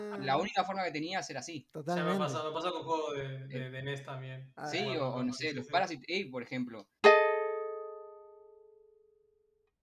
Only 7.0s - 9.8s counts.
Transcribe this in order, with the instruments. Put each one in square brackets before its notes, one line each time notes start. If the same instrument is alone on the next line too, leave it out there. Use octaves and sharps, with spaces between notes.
[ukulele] G#4 A4 D#5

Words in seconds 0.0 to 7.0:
la única forma que tenías era así. Totalmente. me pasó, con juegos de, de, NES también. Ah, sí, o, no sé, los Parasite Eve, por ejemplo.